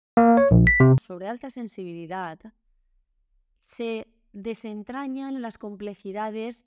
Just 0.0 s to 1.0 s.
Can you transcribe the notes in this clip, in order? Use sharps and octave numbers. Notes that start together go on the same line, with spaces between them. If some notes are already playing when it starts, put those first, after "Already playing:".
A#3
C#5
A#1
B6
C3